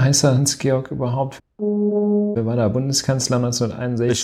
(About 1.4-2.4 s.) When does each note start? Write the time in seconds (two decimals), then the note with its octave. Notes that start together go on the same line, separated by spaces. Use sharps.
1.60 G#3
1.91 G#3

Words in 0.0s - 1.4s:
heißt er Hans-Georg überhaupt?